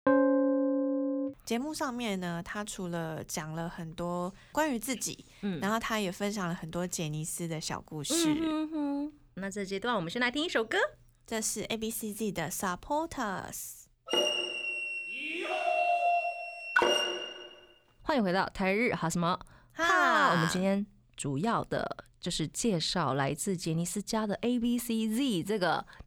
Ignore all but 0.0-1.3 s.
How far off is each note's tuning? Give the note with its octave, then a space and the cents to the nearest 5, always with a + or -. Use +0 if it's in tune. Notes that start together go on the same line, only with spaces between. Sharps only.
C#4 +20 C5 +0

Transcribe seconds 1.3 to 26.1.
节目上面呢，他除了讲了很多关于自己，嗯然后他也分享了很多杰尼斯的小故事。嗯哼，那这阶段我们先来听一首歌。这是 A B C Z 的 Supporters。欢迎回到台日哈什么哈？我们今天 主要的就是介绍来自杰尼斯家的 A B C Z 这个